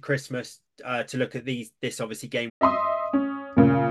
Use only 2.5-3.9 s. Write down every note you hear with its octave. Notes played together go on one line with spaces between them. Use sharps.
D#5 E5 C6 D#6
C#4
A#2 C#3 A#3